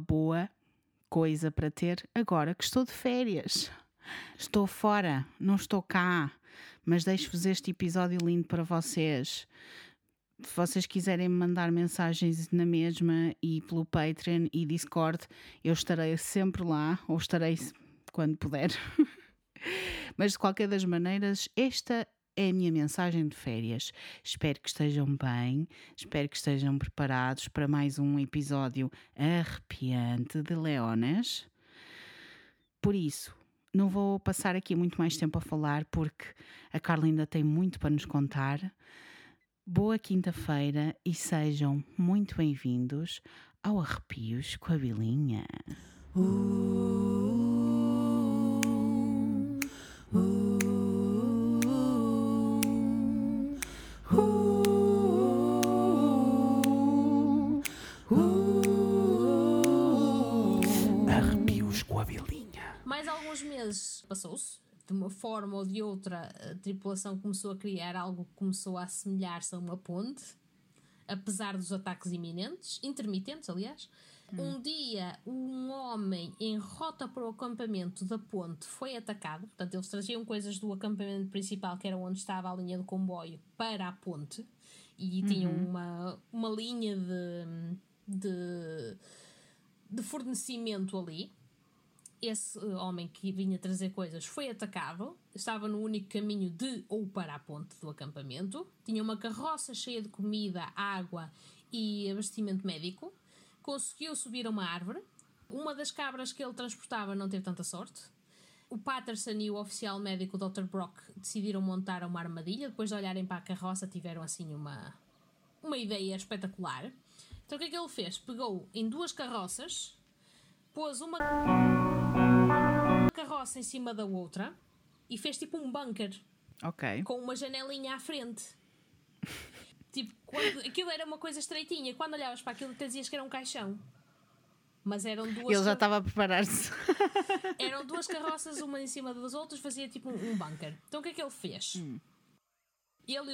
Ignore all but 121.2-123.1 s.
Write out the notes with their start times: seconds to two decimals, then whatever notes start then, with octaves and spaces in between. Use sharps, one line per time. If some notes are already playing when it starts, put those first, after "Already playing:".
Already playing: D4
121.45 B2 F#3
121.80 B1
122.15 B2 F#3
122.50 B1 D4
122.85 B2 F#3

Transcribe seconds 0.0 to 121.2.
boa coisa para ter agora que estou de férias. Estou fora, não estou cá, mas deixo-vos este episódio lindo para vocês. Se vocês quiserem me mandar mensagens na mesma e pelo Patreon e Discord, eu estarei sempre lá, ou estarei quando puder. Mas de qualquer das maneiras, esta é a minha mensagem de férias. Espero que estejam bem, espero que estejam preparados para mais um episódio arrepiante de Leonas. Por isso, não vou passar aqui muito mais tempo a falar porque a Carla ainda tem muito para nos contar. Boa quinta-feira e sejam muito bem-vindos ao Arrepios com a Bilinha. Uh. Meses passou-se. De uma forma ou de outra, a tripulação começou a criar algo que começou a assemelhar-se a uma ponte, apesar dos ataques iminentes, intermitentes, aliás. Hum. Um dia, um homem em rota para o acampamento da ponte foi atacado. Portanto, eles traziam coisas do acampamento principal, que era onde estava a linha de comboio, para a ponte. E tinham uhum. uma, uma linha de, de, de fornecimento ali esse homem que vinha trazer coisas foi atacado, estava no único caminho de ou para a ponte do acampamento, tinha uma carroça cheia de comida, água e abastecimento médico, conseguiu subir a uma árvore. Uma das cabras que ele transportava não teve tanta sorte. O Patterson e o oficial médico Dr. Brock decidiram montar uma armadilha. Depois de olharem para a carroça, tiveram assim uma, uma ideia espetacular. Então o que é que ele fez? Pegou em duas carroças pôs uma